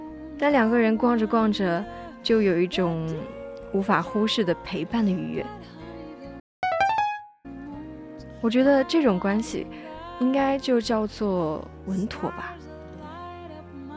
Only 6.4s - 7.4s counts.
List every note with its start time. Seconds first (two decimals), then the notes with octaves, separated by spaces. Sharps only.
6.63 F#5
6.72 E5
6.81 G5
6.89 A5
6.98 G#5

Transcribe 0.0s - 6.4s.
但两个人逛着逛着，就有一种无法忽视的陪伴的愉悦。